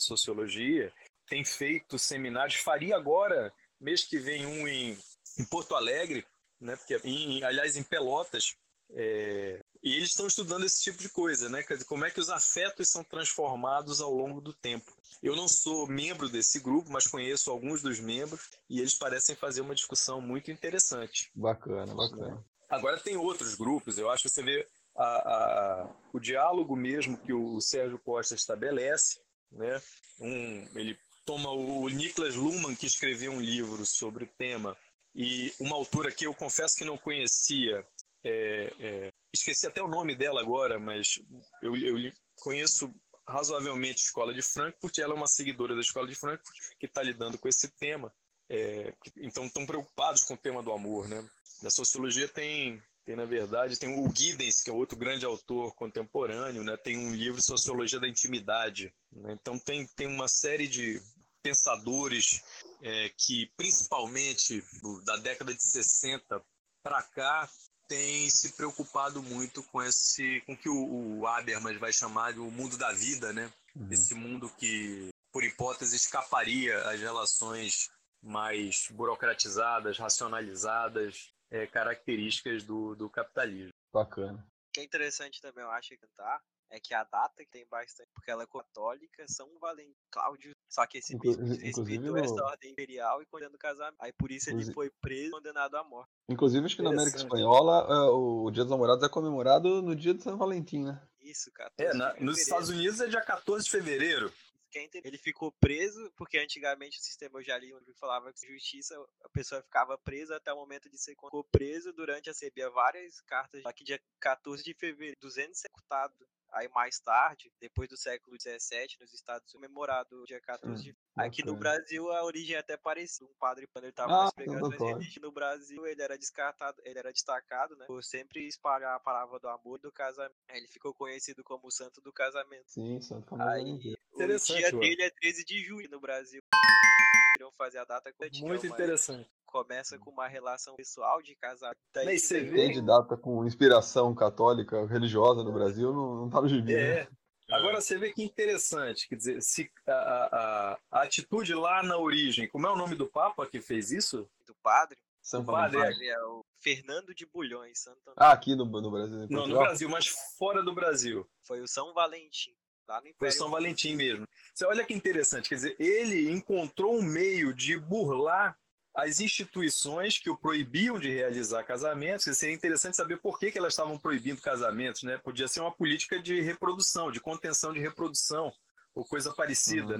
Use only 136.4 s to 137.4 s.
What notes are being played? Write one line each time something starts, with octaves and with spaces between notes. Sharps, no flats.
A5 C6 G6
A#6
A6
C7
D7
C7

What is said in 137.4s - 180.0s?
Iriam fazer a data Muito interessante. Começa com uma relação pessoal de casar. Daí você vê de data com inspiração católica, religiosa no Brasil, não, não tá no gibi. É. Né? Agora você vê que interessante, quer dizer, se a, a, a, atitude lá na origem, como é o nome do Papa que fez isso? Do padre? São padre, padre é o Fernando de Bulhões, Santo Ah, aqui no, no Brasil. Não, no Brasil, mas fora do Brasil. Foi o São Valentim. Lá no Foi o São Valentim mesmo. Você olha que interessante, quer dizer, ele encontrou um meio de burlar as instituições que o proibiam de realizar casamentos, seria interessante saber por que, que elas estavam proibindo casamentos, né? Podia ser uma política de reprodução, de contenção de reprodução, ou coisa parecida, uhum.